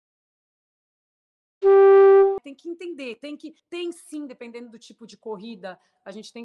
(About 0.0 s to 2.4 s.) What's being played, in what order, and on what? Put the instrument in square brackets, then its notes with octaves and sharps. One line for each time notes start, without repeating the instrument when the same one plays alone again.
[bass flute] G4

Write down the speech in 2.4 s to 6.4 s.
Tem que entender, tem que tem sim, dependendo do tipo de corrida, a gente tem